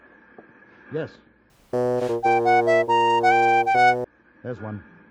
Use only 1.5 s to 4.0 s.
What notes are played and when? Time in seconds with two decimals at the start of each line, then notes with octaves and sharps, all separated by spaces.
1.73 B2
2.01 B2
2.09 A#2
2.23 A#2 G5
2.45 F#5
2.66 E5
2.88 A#2 A#5
3.23 F#5
3.31 G5
3.66 G5
3.75 B2 F#5